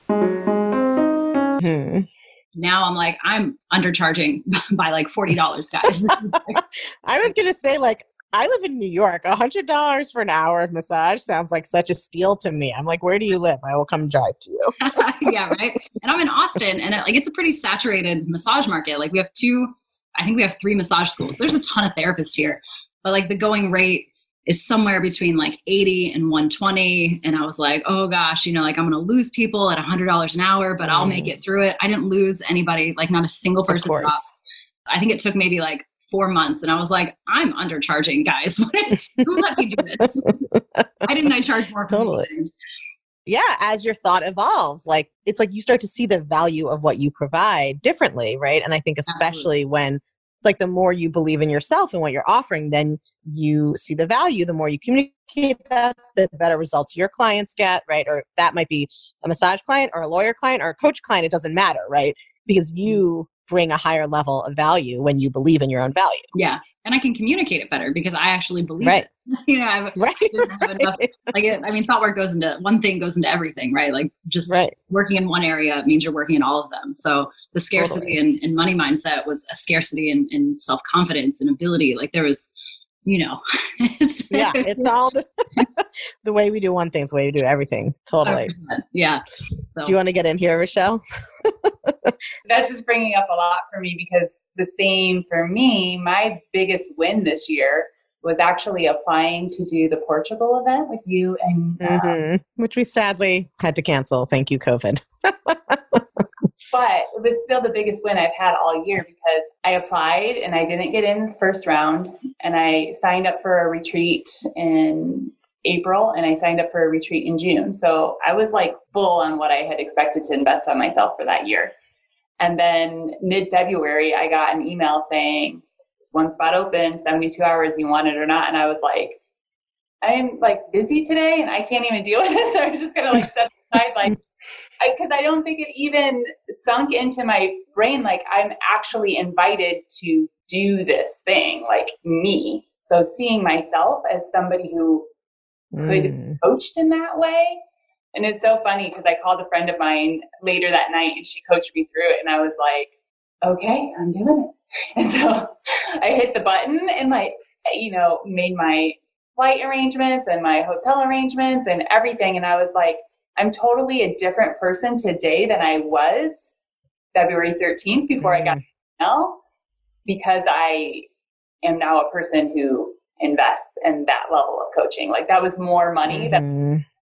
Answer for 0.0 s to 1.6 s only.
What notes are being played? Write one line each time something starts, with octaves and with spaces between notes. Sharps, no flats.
G#3
F#3
G#3
C4
D#4
C#4